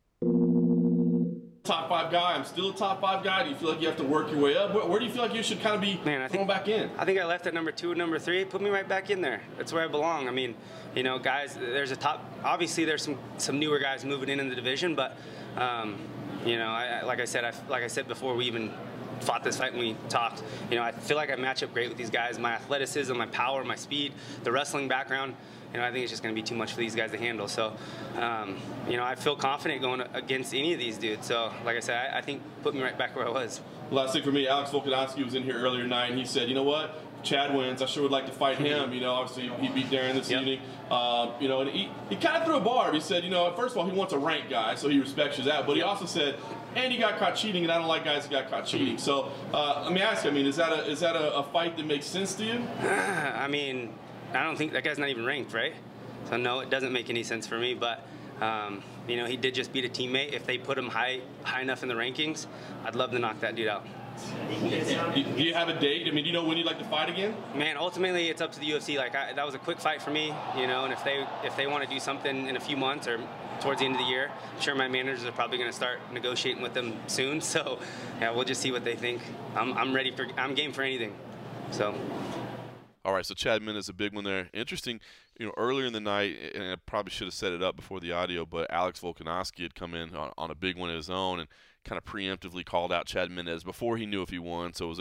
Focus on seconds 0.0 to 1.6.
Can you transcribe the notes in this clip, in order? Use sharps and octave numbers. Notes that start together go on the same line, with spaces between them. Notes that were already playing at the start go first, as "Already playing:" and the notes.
F3 A#3 B3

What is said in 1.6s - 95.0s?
top five guy. I'm still a top five guy. Do you feel like you have to work your way up? Where, where do you feel like you should kind of be man, I thrown think, back in? I think I left at number two, number three. Put me right back in there. That's where I belong. I mean, you know, guys, there's a top. Obviously, there's some some newer guys moving in in the division, but um, you know, I, like I said, I, like I said before, we even fought this fight when we talked. You know, I feel like I match up great with these guys. My athleticism, my power, my speed, the wrestling background. You know, I think it's just going to be too much for these guys to handle. So, um, you know, I feel confident going against any of these dudes. So, like I said, I, I think put me right back where I was. Last thing for me, Alex Volkanovski was in here earlier tonight, and he said, you know what? Chad wins. I sure would like to fight him. You know, obviously he beat Darren this Yep. evening. Um, you know, and he, he kind of threw a barb. He said, you know, first of all, he wants a ranked guy, so he respects you that. But he also said, and he got caught cheating, and I don't like guys that got caught cheating. So uh, let me ask you, I mean, is that a is that a, a fight that makes sense to you? I mean, I don't think that guy's not even ranked, right? So no, it doesn't make any sense for me. But um, you know, he did just beat a teammate. If they put him high high enough in the rankings, I'd love to knock that dude out. Do you have a date? I mean, do you know when you'd like to fight again? Man, ultimately, it's up to the UFC. Like I, that was a quick fight for me, you know. And if they if they want to do something in a few months or towards the end of the year, I'm sure my managers are probably going to start negotiating with them soon. So yeah, we'll just see what they think. I'm, I'm ready for I'm game for anything. So. All right, so Chad Mendes a big one there. Interesting, you know, earlier in the night, and I probably should have set it up before the audio, but Alex Volkanovski had come in on, on a big one of his own and kind of preemptively called out Chad Mendes before he knew if he won, so was